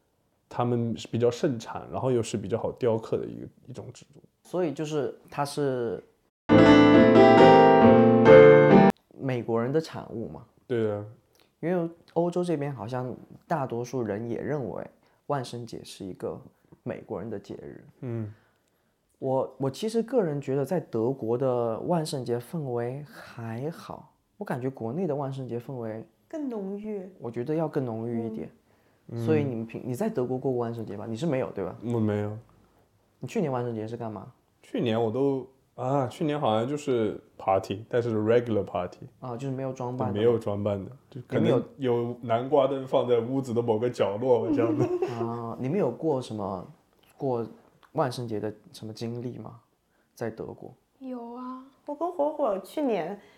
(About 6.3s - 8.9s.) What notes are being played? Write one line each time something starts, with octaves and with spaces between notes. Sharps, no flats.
A2 E3 A3 C4 D4
E4
D4
A#2 A3 C4 E4
E4 G4
E3 A3 C4 G4 A#4
A#2 A3 C4
D3 F3 A3 A4 C5
E3 G3 A#3